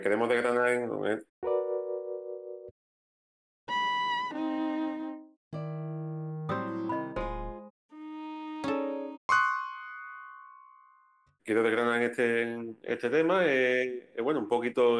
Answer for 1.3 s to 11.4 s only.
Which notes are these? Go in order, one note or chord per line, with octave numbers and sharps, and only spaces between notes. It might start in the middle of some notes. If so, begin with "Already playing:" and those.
F#4 A#4 B4 D5
B5
C4 D#4
D#3 E4 D5
A2 F#3 G3 C4 C5 D#6 E6
C3 D#3 D#5 B5
D1 G#3 F4 G#4 C5
D#4
C#4 G#4 A4 C#5 D5
C6 C#6 D#6 F#6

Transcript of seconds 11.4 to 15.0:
quiero desgranar en este, este tema, es, bueno, un poquito,